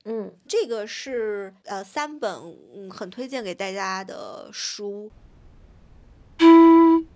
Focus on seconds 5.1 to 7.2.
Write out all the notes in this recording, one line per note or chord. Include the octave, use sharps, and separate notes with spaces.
E4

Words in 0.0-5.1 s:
嗯这个是呃三本嗯很推荐给大家的书。